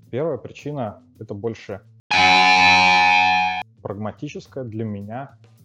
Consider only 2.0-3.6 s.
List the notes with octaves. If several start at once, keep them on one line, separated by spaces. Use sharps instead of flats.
F#5 G#5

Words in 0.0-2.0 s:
Первая причина— это больше